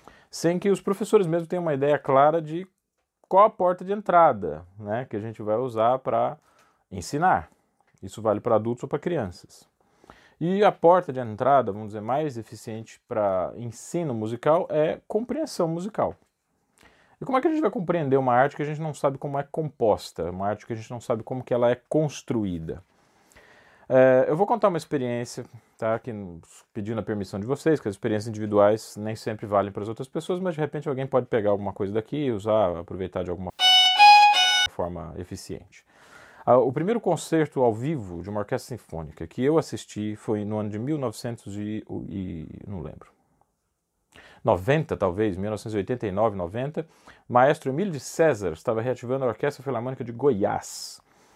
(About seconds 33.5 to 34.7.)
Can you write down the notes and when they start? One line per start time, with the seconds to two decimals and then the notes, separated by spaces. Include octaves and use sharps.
33.60 F#5
33.97 G#5
34.34 F#5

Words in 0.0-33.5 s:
sem que os professores mesmo tenham uma ideia clara de qual a porta de entrada né, que a gente vai usar para ensinar. Isso vale para adultos ou para crianças. E a porta de entrada, vamos dizer, mais eficiente para ensino musical é compreensão musical. E como é que a gente vai compreender uma arte que a gente não sabe como é composta, uma arte que a gente não sabe como que ela é construída? É, eu vou contar uma experiência, tá? Que, pedindo a permissão de vocês, que as experiências individuais nem sempre valem para as outras pessoas, mas de repente alguém pode pegar alguma coisa daqui e usar, aproveitar de alguma